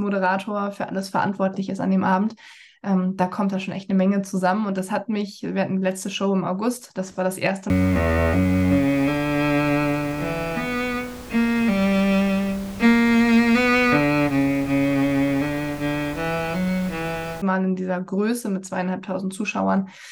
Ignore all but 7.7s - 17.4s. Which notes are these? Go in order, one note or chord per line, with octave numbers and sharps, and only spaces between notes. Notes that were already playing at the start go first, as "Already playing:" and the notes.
Already playing: F#2
E2
F#2
C#3
D3
E3
B3
A#3
G3
A#3
B3
D3
C#3
C#3
D3
D3
E3
F#3
E3